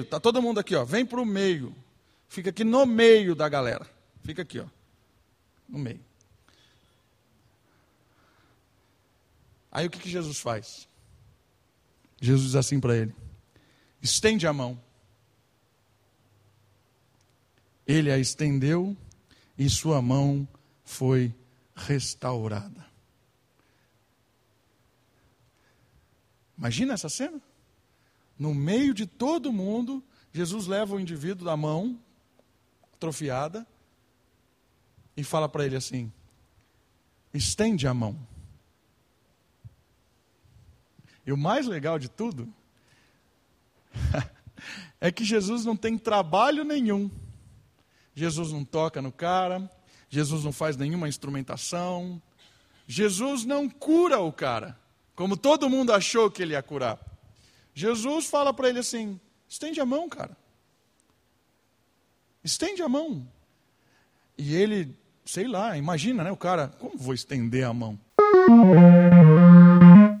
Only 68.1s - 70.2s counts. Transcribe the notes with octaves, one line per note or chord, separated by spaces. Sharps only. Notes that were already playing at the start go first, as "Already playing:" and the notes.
G#4
F#4
A#3
F#3
D#3
F3
F3
D#3
F3
F3
G#3